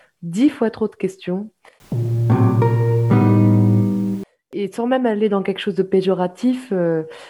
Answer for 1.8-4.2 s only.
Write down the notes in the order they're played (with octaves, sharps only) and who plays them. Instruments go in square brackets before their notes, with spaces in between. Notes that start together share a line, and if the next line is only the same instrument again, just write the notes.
[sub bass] A#2
[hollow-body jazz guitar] A2 C3 F#3
A#4
[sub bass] A2 [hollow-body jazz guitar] G3 B3 D#4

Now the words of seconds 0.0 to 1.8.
dix fois trop de questions.